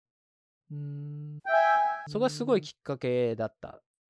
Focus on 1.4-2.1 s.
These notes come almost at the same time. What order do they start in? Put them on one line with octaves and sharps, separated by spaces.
G5 E5 G#5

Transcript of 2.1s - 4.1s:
そこがすごいきっかけだった。